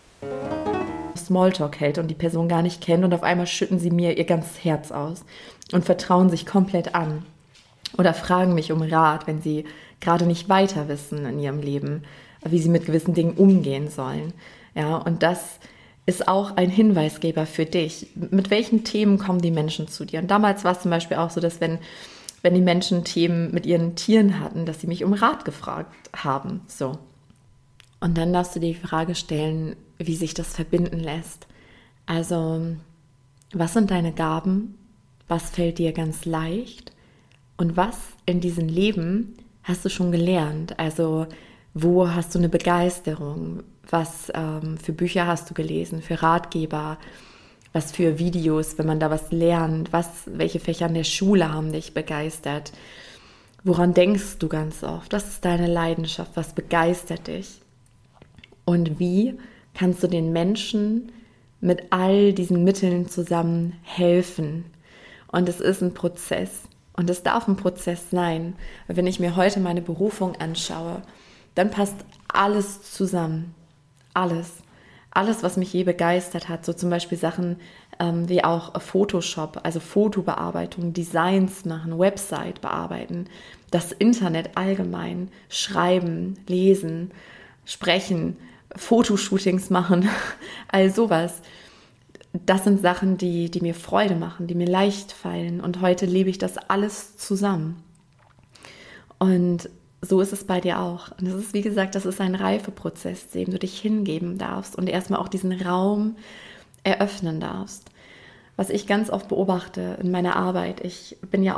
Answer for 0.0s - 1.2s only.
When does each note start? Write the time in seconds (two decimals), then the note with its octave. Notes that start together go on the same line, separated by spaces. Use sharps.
0.22 C#3
0.31 C4
0.42 D#2 C#4
0.51 D#4
0.65 D#2 G#4
0.73 F#4
0.81 E4
0.87 D#2